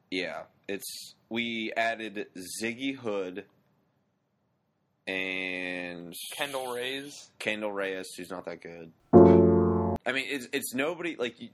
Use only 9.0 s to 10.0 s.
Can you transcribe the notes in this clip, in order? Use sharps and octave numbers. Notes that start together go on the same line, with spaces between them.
F#2 F3 A3